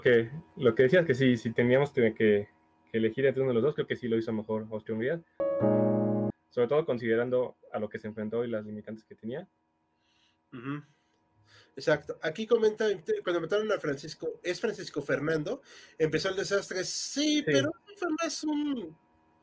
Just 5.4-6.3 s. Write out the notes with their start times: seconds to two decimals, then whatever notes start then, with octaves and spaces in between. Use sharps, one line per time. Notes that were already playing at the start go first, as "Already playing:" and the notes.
Already playing: C#5 D#5
5.60 A#2 G#3 D#4 G#4 C#5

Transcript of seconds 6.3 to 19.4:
sobre todo considerando a lo que se enfrentó y las limitantes que tenía. Exacto. Aquí comenta, cuando mataron a Francisco, es Francisco Fernando, empezó el desastre, sí, pero fue más un...